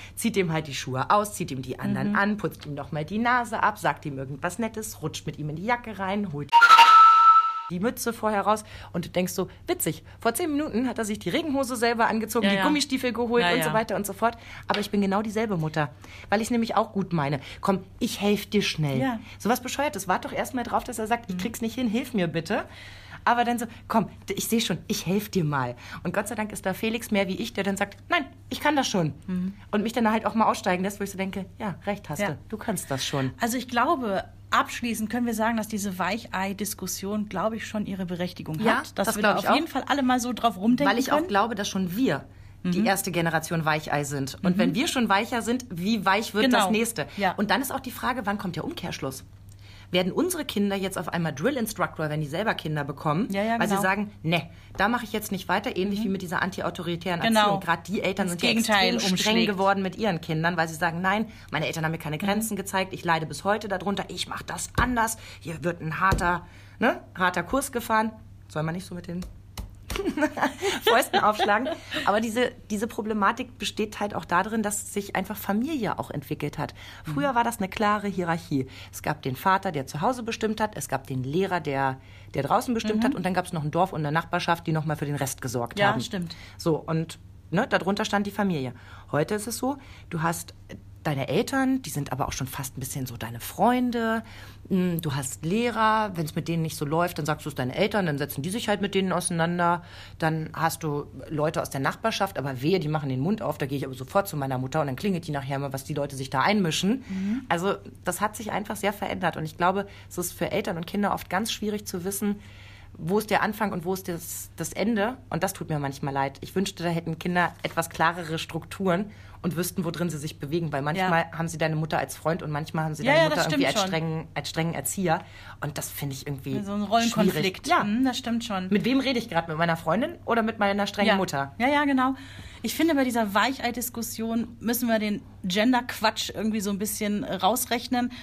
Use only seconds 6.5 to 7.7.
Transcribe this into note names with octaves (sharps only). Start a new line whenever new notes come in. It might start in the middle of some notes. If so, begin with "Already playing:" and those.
A#5
F6
E6
A#5
E6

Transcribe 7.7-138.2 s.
die Mütze vorher raus. Und du denkst so, witzig, vor zehn Minuten hat er sich die Regenhose selber angezogen, Ja, die ja. Gummistiefel geholt Ja, und so weiter und so fort. Aber ich bin genau dieselbe Mutter, weil ich nämlich auch gut meine. Komm, ich helfe dir schnell. Ja. Mhm. So was Bescheuertes. Wart doch erstmal drauf, dass er sagt, ich krieg's nicht hin, hilf mir bitte. Aber dann so, komm, ich sehe schon, ich helfe dir mal. Und Gott sei Dank ist da Felix mehr wie ich, der dann sagt, nein, ich kann das schon. Und mich dann halt auch mal aussteigen lässt, wo ich so denke, ja, recht hast Mhm. Ja. du, du kannst das schon. Also ich glaube, abschließend können wir sagen, dass diese Weichei-Diskussion, glaube ich, schon ihre Berechtigung Ja, hat. Dass das wir da auf auch. jeden Fall alle mal so drauf rumdenken Weil ich können. auch glaube, dass schon wir die Mhm. erste Generation Weichei sind. Und wenn wir schon weicher sind, wie weich wird Genau. das nächste? Ja. Und dann ist auch die Frage, wann kommt der Umkehrschluss? Werden unsere Kinder jetzt auf einmal Drill Instructor, wenn die selber Kinder bekommen, Ja, ja, weil genau. sie sagen, ne, da mache ich jetzt nicht weiter, ähnlich wie mit dieser anti-autoritären Genau. Erziehung. Gerade die Eltern Das sind ja Gegenteil extrem streng umschlägt. geworden mit ihren Kindern, weil sie sagen, nein, meine Eltern haben mir keine Grenzen gezeigt, ich leide bis heute darunter, ich mache das anders, hier wird ein harter, ne, harter Kurs gefahren. Soll man nicht so mit den Fäusten aufschlagen. Aber diese, diese Problematik besteht halt auch darin, dass sich einfach Familie auch entwickelt hat. Früher war das eine klare Hierarchie. Es gab den Vater, der zu Hause bestimmt hat, es gab den Lehrer, der, der draußen bestimmt hat, und dann gab es noch ein Dorf und eine Nachbarschaft, die nochmal für den Rest gesorgt Ja, haben. stimmt. So, und ne, darunter stand die Familie. Heute ist es so, du hast deine Eltern, die sind aber auch schon fast ein bisschen so deine Freunde. Mm, Du hast Lehrer, wenn es mit denen nicht so läuft, dann sagst du es deinen Eltern, dann setzen die sich halt mit denen auseinander. Dann hast du Leute aus der Nachbarschaft, aber wehe, die machen den Mund auf, da gehe ich aber sofort zu meiner Mutter und dann klingelt die nachher mal, was die Leute sich da einmischen. Also das hat sich einfach sehr verändert und ich glaube, es ist für Eltern und Kinder oft ganz schwierig zu wissen, wo ist der Anfang und wo ist das, das Ende? Und das tut mir manchmal leid. Ich wünschte, da hätten Kinder etwas klarere Strukturen und wüssten, wo drin sie sich bewegen. Weil manchmal Ja. haben sie deine Mutter als Freund und manchmal haben sie Ja, deine ja, Mutter irgendwie als strengen, als strengen Erzieher. Und das finde ich irgendwie So ein Rollenkonflikt. schwierig. Ja. Hm, das stimmt schon. Mit wem rede ich gerade? Mit meiner Freundin oder mit meiner strengen. Mutter? Ja, ja, genau. Ich finde, bei dieser Weichei-Diskussion müssen wir den Gender-Quatsch irgendwie so ein bisschen rausrechnen.